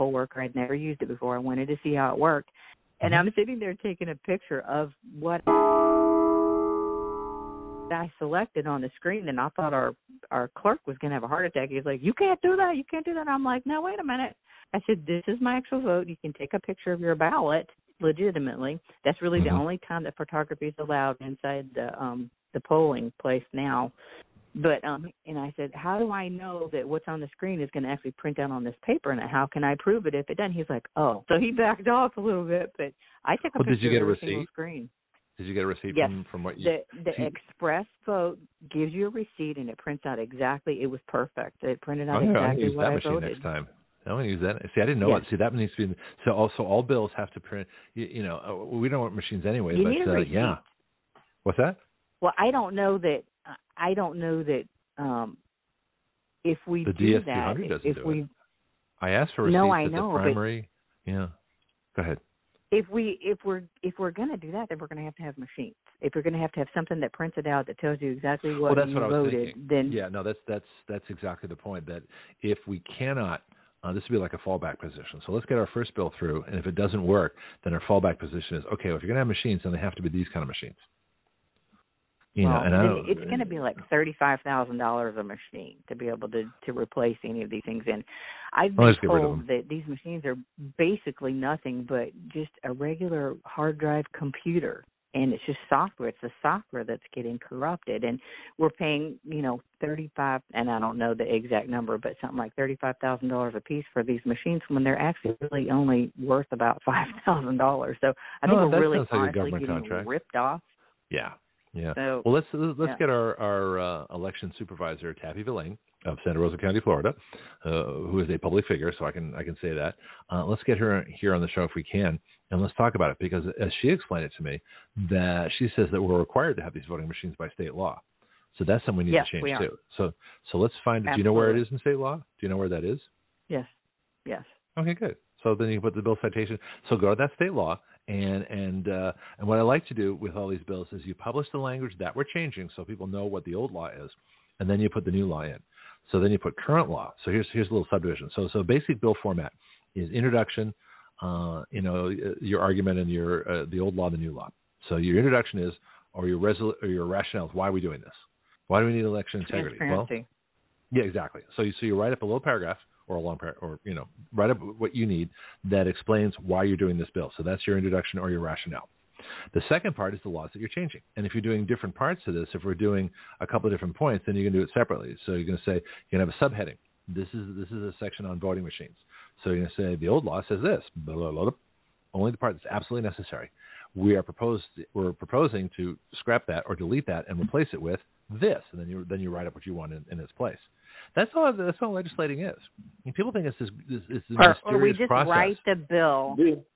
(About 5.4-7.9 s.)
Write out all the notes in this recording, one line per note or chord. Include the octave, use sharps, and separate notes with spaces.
A3 D4 E4 G#4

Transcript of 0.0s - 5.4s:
poll worker. I'd never used it before. I wanted to see how it worked. And Mhm. I'm sitting there taking a picture of what